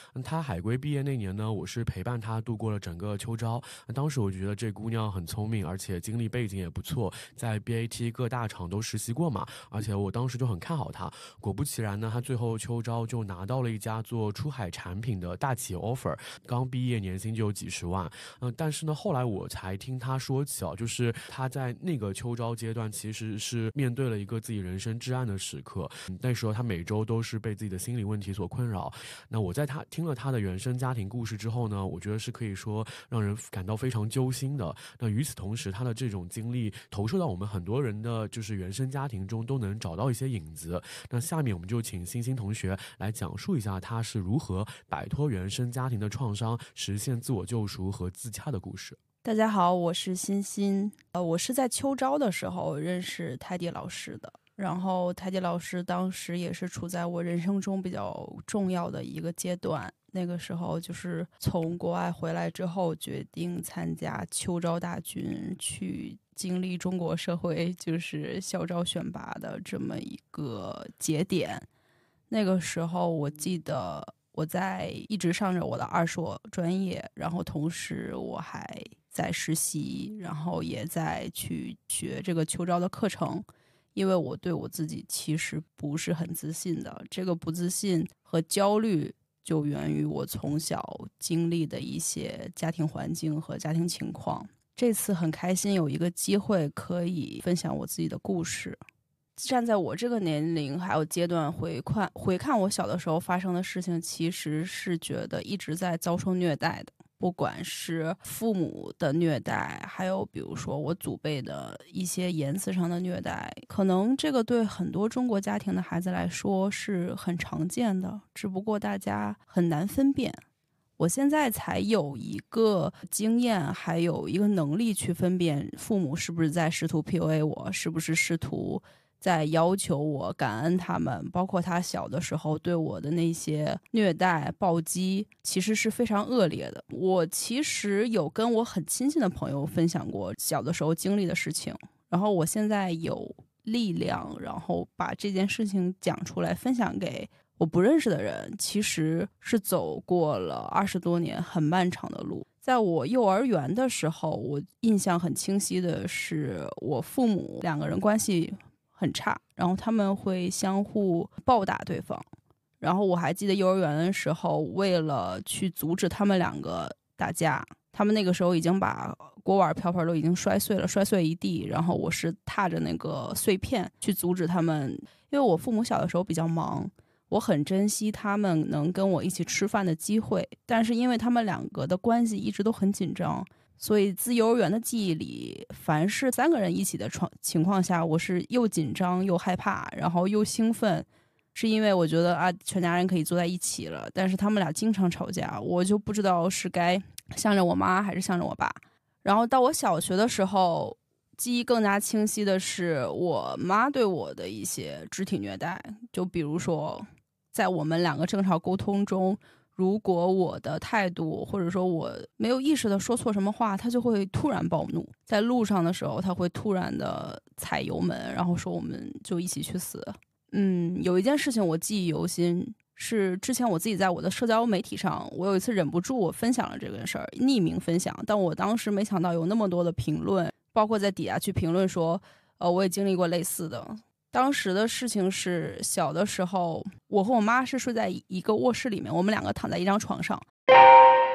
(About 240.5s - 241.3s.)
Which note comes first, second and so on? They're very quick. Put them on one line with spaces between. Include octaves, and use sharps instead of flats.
C5 G5 A#5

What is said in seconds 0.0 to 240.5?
嗯。她海归毕业那年呢，我是陪伴她度过了整个秋招。当时我觉得这姑娘很聪明，而且经历背景也不错，在 BAT 各大厂都实习过嘛，而且我当时就很看好她。果不其然呢，她最后秋招就拿到了一家做出海产品的大企业 offer，刚毕业年薪就有几十万。嗯，但是呢，后来我才听她说起哦。就是他在那个秋招阶段，其实是面对了一个自己人生至暗的时刻。那时候他每周都是被自己的心理问题所困扰。那我在他听了他的原生家庭故事之后呢，我觉得是可以说让人感到非常揪心的。那与此同时，他的这种经历投射到我们很多人的就是原生家庭中，都能找到一些影子。那下面我们就请星星同学来讲述一下他是如何摆脱原生家庭的创伤，实现自我救赎和自洽的故事。大家好，我是欣欣。呃，我是在秋招的时候认识泰迪老师的。然后泰迪老师当时也是处在我人生中比较重要的一个阶段。那个时候就是从国外回来之后，决定参加秋招大军，去经历中国社会就是校招选拔的这么一个节点。那个时候我记得我在一直上着我的二硕专业，然后同时我还。在实习，然后也在去学这个秋招的课程，因为我对我自己其实不是很自信的。这个不自信和焦虑就源于我从小经历的一些家庭环境和家庭情况。这次很开心有一个机会可以分享我自己的故事。站在我这个年龄还有阶段回看回看我小的时候发生的事情，其实是觉得一直在遭受虐待的。不管是父母的虐待，还有比如说我祖辈的一些言辞上的虐待，可能这个对很多中国家庭的孩子来说是很常见的，只不过大家很难分辨。我现在才有一个经验，还有一个能力去分辨父母是不是在试图 PUA 我，是不是试图。在要求我感恩他们，包括他小的时候对我的那些虐待暴击，其实是非常恶劣的。我其实有跟我很亲近的朋友分享过小的时候经历的事情，然后我现在有力量，然后把这件事情讲出来，分享给我不认识的人。其实是走过了二十多年很漫长的路。在我幼儿园的时候，我印象很清晰的是，我父母两个人关系。很差，然后他们会相互暴打对方。然后我还记得幼儿园的时候，为了去阻止他们两个打架，他们那个时候已经把锅碗瓢盆都已经摔碎了，摔碎一地。然后我是踏着那个碎片去阻止他们，因为我父母小的时候比较忙，我很珍惜他们能跟我一起吃饭的机会。但是因为他们两个的关系一直都很紧张。所以，自幼儿园的记忆里，凡是三个人一起的床情况下，我是又紧张又害怕，然后又兴奋，是因为我觉得啊，全家人可以坐在一起了。但是他们俩经常吵架，我就不知道是该向着我妈还是向着我爸。然后到我小学的时候，记忆更加清晰的是我妈对我的一些肢体虐待，就比如说，在我们两个正常沟通中。如果我的态度，或者说我没有意识的说错什么话，他就会突然暴怒。在路上的时候，他会突然的踩油门，然后说我们就一起去死。嗯，有一件事情我记忆犹新，是之前我自己在我的社交媒体上，我有一次忍不住我分享了这件事儿，匿名分享，但我当时没想到有那么多的评论，包括在底下去评论说，呃，我也经历过类似的。当时的事情是，小的时候，我和我妈是睡在一个卧室里面，我们两个躺在一张床上。